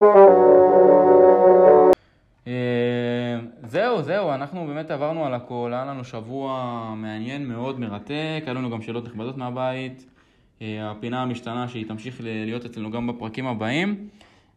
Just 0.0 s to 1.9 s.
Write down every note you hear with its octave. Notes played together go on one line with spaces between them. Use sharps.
G#3
G3
G2 F#3
D3
G2
D3
G2
G2
G2
D3